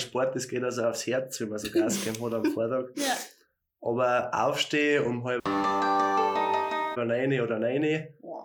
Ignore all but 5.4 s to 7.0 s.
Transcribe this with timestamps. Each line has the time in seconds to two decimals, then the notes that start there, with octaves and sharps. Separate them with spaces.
5.45 G2 D5
5.64 D5
5.82 G5
5.99 D5
6.17 A4
6.35 D#4
6.53 D#4
6.71 D#4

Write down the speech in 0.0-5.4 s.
Sport, das geht also aufs Herz, wenn man so Gas geben hat am Vortag. Ja. Aber aufstehe um halb